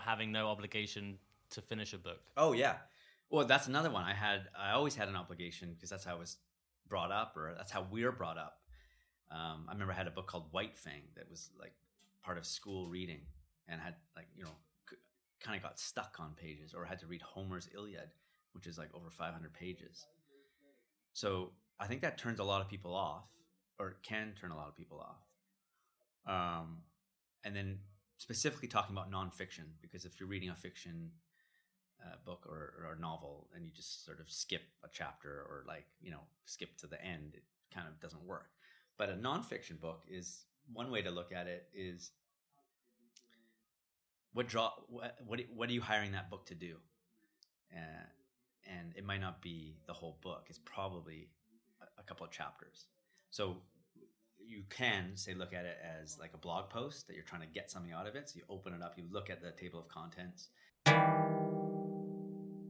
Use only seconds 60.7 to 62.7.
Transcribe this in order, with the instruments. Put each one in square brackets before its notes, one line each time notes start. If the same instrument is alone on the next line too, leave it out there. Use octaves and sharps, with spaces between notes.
[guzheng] D#3 E3 G3